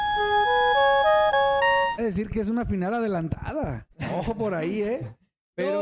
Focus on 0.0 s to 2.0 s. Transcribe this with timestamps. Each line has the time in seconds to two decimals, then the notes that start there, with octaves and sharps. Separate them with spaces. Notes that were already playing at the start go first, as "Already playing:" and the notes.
Already playing: G#5
0.17 G#4
0.46 B4
0.75 C#5
1.04 D#5
1.32 C#5 G#5
1.62 A#5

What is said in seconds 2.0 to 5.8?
a decir que es una final adelantada. Ojo por ahí, ¿eh? Pero